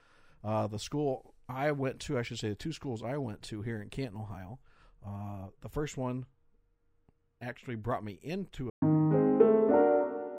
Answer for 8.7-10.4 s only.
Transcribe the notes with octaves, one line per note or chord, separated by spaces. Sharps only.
D#3
G#3 C4
A3
D4 F#4 A#4